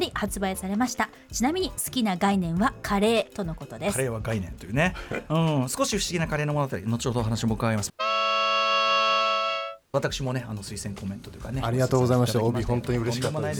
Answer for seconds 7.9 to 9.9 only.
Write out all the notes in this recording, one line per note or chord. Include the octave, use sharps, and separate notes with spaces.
C#5 E5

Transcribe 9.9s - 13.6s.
私もねあの推薦コメントというかねありがとうございました。帯本当に嬉しかったです。